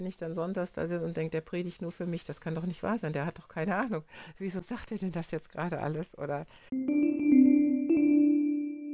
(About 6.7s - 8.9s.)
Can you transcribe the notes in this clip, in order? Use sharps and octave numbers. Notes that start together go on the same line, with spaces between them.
C4
D4
E4
D4
C4
D4
E4
D4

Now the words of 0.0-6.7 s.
ich dann sonntags da sitze und denke, der predigt nur für mich, das kann doch nicht wahr sein. Der hat doch keine Ahnung. Wieso sagt er denn das jetzt gerade alles? Oder,